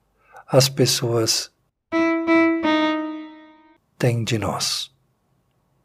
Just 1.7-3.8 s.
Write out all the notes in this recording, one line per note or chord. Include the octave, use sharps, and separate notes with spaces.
E4
E4
D#4